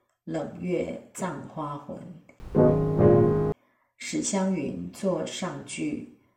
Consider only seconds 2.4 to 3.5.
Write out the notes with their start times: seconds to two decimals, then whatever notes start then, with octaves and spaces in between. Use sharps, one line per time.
2.55 G#1 F#2 B2 D#3 G#3
2.97 G#1 F#2 A#2 D#3 G#3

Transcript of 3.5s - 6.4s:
史湘云作上句